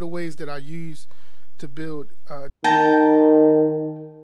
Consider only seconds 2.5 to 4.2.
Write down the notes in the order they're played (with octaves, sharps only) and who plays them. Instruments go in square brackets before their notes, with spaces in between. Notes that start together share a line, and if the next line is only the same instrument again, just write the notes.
[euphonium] D#3 [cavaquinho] G5 A5 A#5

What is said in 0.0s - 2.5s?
the ways that I use to build uh,